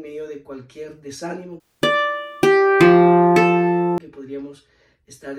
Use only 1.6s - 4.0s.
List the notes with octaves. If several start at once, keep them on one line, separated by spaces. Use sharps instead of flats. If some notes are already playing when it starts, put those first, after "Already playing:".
D5
G4
F3
A4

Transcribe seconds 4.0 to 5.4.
que podríamos estar